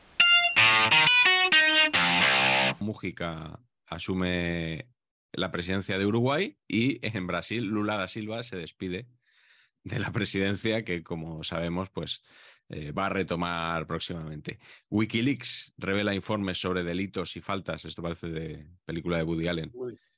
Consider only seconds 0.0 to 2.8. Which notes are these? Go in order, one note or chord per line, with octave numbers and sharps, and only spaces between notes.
F5
A2
D#3
B4
F#4
D#4
F2
C2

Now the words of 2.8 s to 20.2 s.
Mujica, asume la presidencia de Uruguay y en Brasil Lula da Silva se despide de la presidencia que, como sabemos, pues eh, va a retomar próximamente. Wikileaks revela informes sobre delitos y faltas, esto parece de película de Woody Allen,